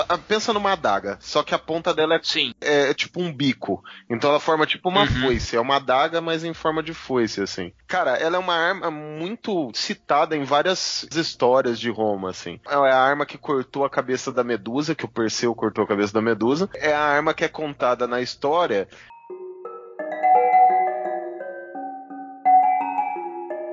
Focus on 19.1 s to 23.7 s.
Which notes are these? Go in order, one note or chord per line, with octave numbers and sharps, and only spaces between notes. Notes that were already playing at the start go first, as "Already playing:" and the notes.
Already playing: A#5
F#4
A#4
D#4 D#5
F5
F#5
B4 G#5
F#5
F#4 F5
D#5
F4 F5
C#5
C#4
C#4
C#4 F#5
G#5
C#4 A#5
G#5
F4
F4 D#5